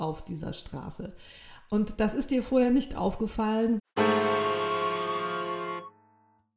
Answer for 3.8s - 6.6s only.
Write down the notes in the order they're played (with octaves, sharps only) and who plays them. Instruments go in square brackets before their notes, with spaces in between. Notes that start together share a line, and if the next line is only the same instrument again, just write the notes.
[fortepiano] G#2 A3 [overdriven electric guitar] F3 F#4 [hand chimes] G#4 E5 G6 [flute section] C#6